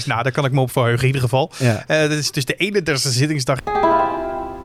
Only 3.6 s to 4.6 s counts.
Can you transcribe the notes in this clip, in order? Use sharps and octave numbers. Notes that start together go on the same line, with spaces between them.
G#4
G4
E4
F4
C4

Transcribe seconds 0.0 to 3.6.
Nou, daar kan ik me op verheugen in ieder geval. Ja. Eh, dit is dus de 31ste zittingsdag.